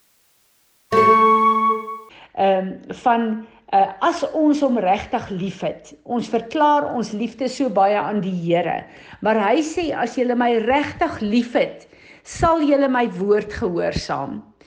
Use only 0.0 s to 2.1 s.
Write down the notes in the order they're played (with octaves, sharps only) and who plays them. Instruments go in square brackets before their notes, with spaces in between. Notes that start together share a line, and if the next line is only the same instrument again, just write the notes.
[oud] A3 A4 [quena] C#6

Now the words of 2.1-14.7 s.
ehm um, van uh, as ons hom regtig liefhet. Ons verklaar ons liefde so baie aan die Here. Maar hy sê as jy my regtig liefhet, sal jy my woord gehoorsaam.